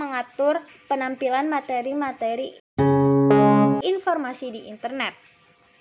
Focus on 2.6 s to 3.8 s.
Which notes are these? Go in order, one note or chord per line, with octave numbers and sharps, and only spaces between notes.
C#3
G#3